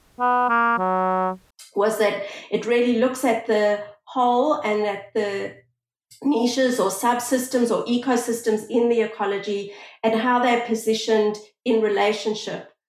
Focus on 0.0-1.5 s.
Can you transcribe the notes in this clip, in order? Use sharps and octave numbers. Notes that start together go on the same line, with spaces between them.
B3
A#3
F#3